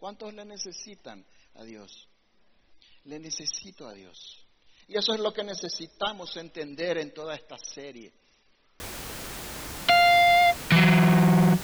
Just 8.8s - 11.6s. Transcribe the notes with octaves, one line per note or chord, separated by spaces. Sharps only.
F5
E3 F#3